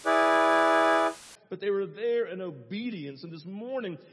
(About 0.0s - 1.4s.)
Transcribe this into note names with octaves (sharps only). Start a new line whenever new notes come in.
E4 G#4 B4 D5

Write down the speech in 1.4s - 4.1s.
But they were there in obedience. And this morning,